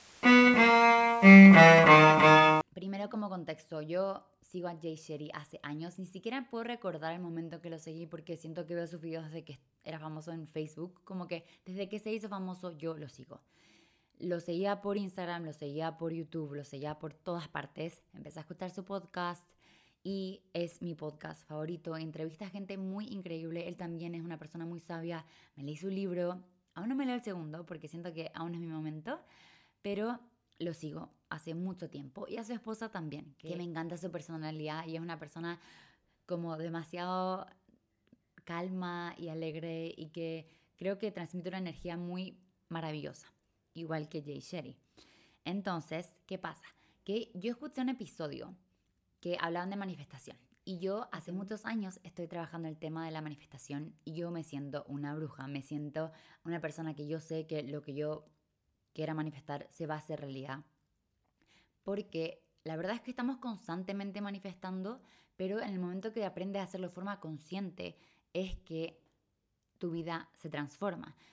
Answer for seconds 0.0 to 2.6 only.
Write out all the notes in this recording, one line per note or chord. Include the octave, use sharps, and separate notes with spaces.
B3
A#3
G3
E3
D#3
D#3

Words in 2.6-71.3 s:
Primero como contexto, yo sigo a Jay Sherry hace años, ni siquiera puedo recordar el momento que lo seguí porque siento que veo sus videos desde que era famoso en Facebook, como que desde que se hizo famoso yo lo sigo. Lo seguía por Instagram, lo seguía por YouTube, lo seguía por todas partes, empecé a escuchar su podcast y es mi podcast favorito, entrevista a gente muy increíble, él también es una persona muy sabia, me leí su libro, aún no me leo el segundo porque siento que aún es mi momento, pero lo sigo hace mucho tiempo y a su esposa también, que me encanta su personalidad y es una persona como demasiado calma y alegre y que creo que transmite una energía muy maravillosa, igual que Jay Sherry. Entonces, ¿qué pasa? Que yo escuché un episodio que hablaban de manifestación y yo hace muchos años estoy trabajando el tema de la manifestación y yo me siento una bruja, me siento una persona que yo sé que lo que yo quiera manifestar se va a hacer realidad. Porque la verdad es que estamos constantemente manifestando, pero en el momento que aprendes a hacerlo de forma consciente es que tu vida se transforma.